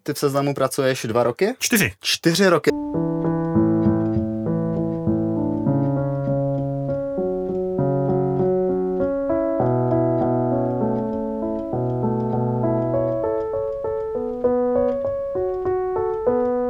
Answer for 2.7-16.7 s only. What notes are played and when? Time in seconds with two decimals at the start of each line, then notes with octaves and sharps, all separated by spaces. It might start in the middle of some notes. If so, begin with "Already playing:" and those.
Already playing: D4
2.94 E3
3.24 E3
3.55 A2
3.85 A2
4.16 A2
4.46 E3
4.76 E3
5.07 A2
5.37 D4
5.66 C#3
5.96 C#4
6.27 C#3
6.58 C#4
6.88 C#4
7.17 F#3
7.49 F#3
7.78 C#3
8.08 F#3
8.39 F#3
8.69 C#4
9.00 C#4
9.29 E4
9.60 B2
9.91 E4
10.21 B2
10.52 C#4
10.81 A3
11.11 C#4
11.42 E4
11.73 B2
12.03 A3
12.33 B2
12.63 E4
12.94 C#5
13.23 A4
13.53 C#5
13.84 A4
14.15 B3
14.44 B3
14.75 C#5
15.05 C#5
15.35 F#4
15.65 F#4
15.96 A4
16.27 B3